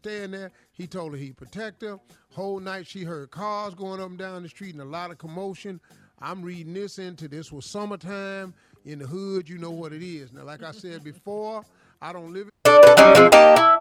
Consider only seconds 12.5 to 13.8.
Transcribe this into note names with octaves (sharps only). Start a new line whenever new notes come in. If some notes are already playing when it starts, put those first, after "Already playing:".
D4 A4
A4 B4
F#3 G3 C#4 D#4
F3 G#3 C4
A#3 D#4 G4 A5
E4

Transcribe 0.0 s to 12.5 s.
staying there. He told her he'd protect her. Whole night she heard cars going up and down the street and a lot of commotion. I'm reading this into this was summertime in the hood. You know what it is. Now, like I said before, I don't live